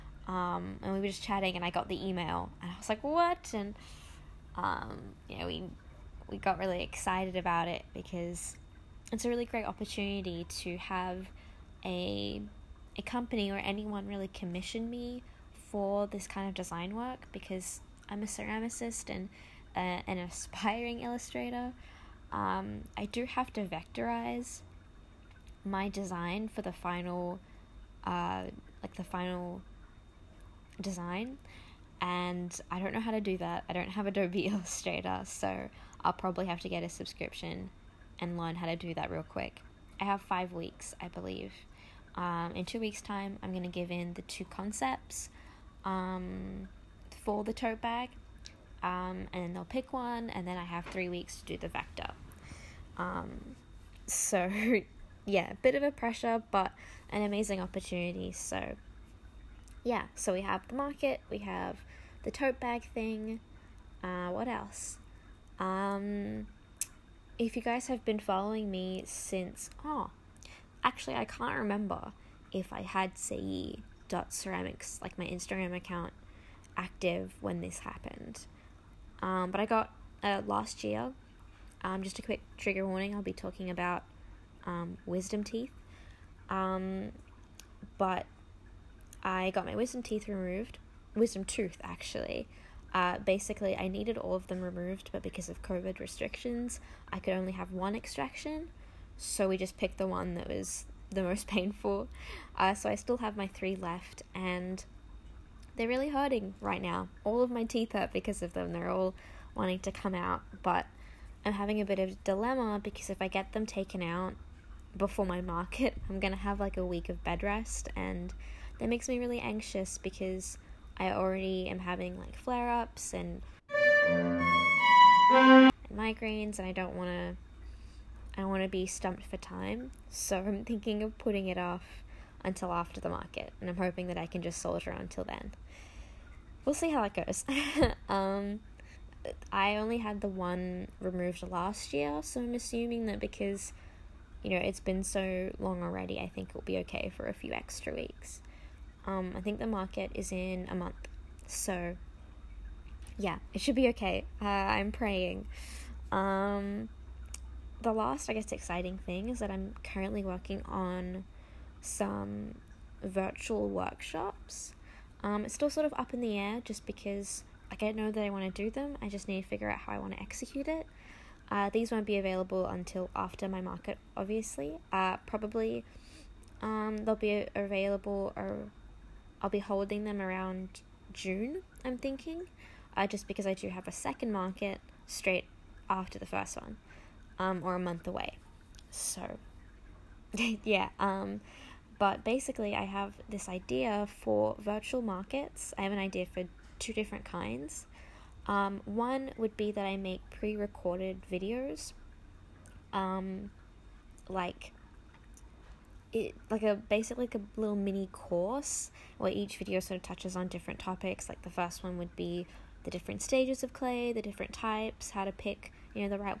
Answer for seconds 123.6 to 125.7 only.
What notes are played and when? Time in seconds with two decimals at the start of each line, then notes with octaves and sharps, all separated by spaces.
123.73 D5
124.05 F2
124.43 C#6
124.82 B5
125.33 C4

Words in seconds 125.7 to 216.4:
and migraines, and I don't want to. I want to be stumped for time, so I'm thinking of putting it off until after the market, and I'm hoping that I can just soldier on until then. We'll see how it goes. um, I only had the one removed last year, so I'm assuming that because you know it's been so long already, I think it'll be okay for a few extra weeks. Um, I think the market is in a month, so yeah, it should be okay. Uh, I'm praying. Um, the last, I guess, exciting thing is that I'm currently working on some virtual workshops. Um, it's still sort of up in the air just because like, I know that I want to do them. I just need to figure out how I want to execute it. Uh, these won't be available until after my market, obviously. Uh, probably um, they'll be available or I'll be holding them around June, I'm thinking uh, just because I do have a second market straight after the first one, um, or a month away. So, yeah, um, but basically, I have this idea for virtual markets. I have an idea for two different kinds. Um, one would be that I make pre recorded videos, um, like it like a basically like a little mini course where each video sort of touches on different topics. Like the first one would be the different stages of clay, the different types, how to pick, you know, the right